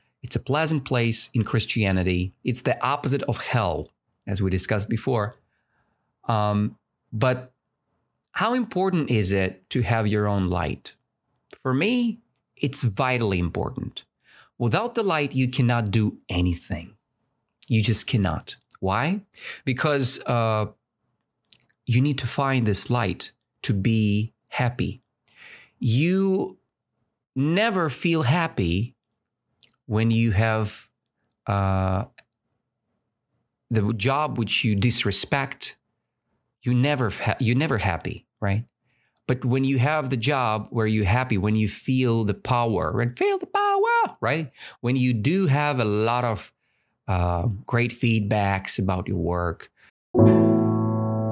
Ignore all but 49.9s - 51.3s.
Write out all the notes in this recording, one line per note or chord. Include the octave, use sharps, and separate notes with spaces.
A2 E3 B3 F#4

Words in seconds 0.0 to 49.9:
It's a pleasant place in Christianity. It's the opposite of hell, as we discussed before. Um, but how important is it to have your own light? For me, it's vitally important. Without the light, you cannot do anything. You just cannot. Why? Because uh, you need to find this light to be happy you never feel happy when you have uh, the job which you disrespect. You never ha- you never happy, right? But when you have the job where you're happy, when you feel the power and feel the power, right? When you do have a lot of uh, great feedbacks about your work,